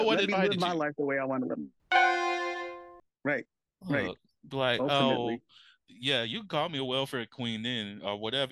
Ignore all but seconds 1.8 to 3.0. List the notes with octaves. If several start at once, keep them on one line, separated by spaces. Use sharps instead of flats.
F4 C5 F#5 G5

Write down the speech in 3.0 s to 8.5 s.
Right, right. Be like, um, Ultimately, oh, yeah, you can call me a welfare queen then, or whatever